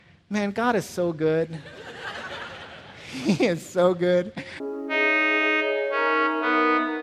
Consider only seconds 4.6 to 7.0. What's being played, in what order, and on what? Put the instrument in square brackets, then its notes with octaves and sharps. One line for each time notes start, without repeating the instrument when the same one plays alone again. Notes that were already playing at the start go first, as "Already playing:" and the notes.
Already playing: [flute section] C#4 E4 G#4 D#5
[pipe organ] D#4 [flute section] G#4 C#5 E5
[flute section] G#4 C#5 E5
[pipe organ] C#4 [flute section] D#4 A#4 E5 A#5
[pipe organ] B3 [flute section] D#4 A#4 E5 A#5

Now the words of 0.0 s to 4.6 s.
man, God is so good. he is so good.